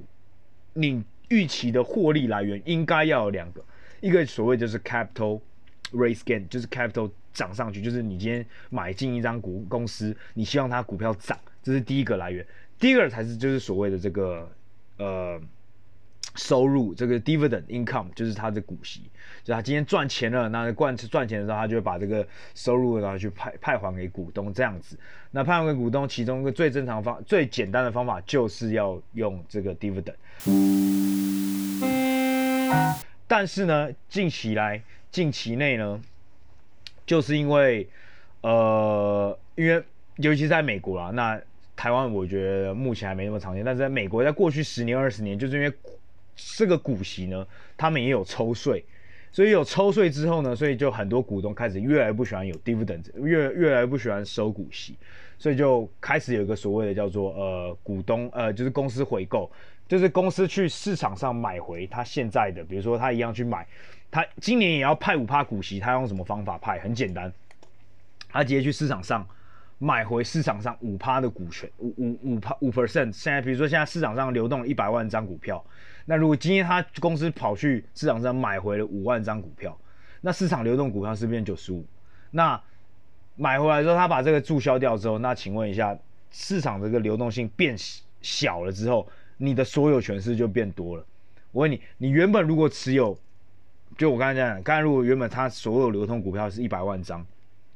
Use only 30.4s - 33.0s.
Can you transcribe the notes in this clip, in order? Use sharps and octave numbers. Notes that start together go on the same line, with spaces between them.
A2 G3 D4
C4
D#3 F#5 A#5